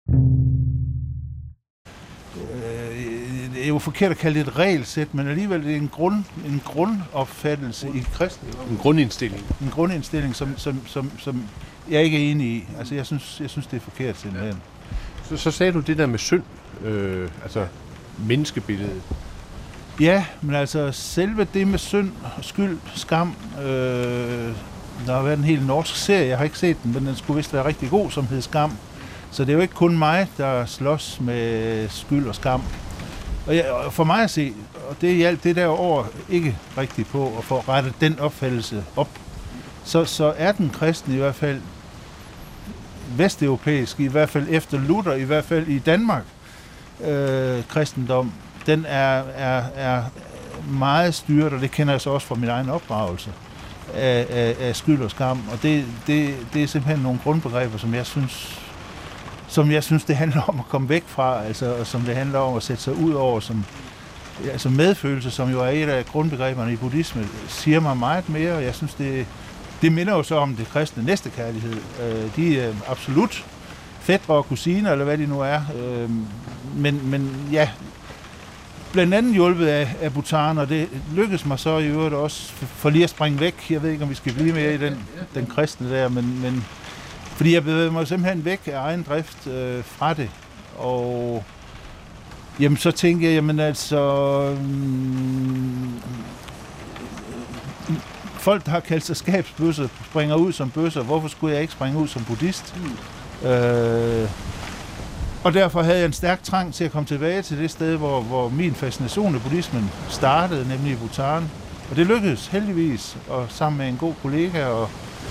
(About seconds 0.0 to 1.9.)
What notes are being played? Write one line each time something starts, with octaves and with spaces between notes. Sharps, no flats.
D#1 C3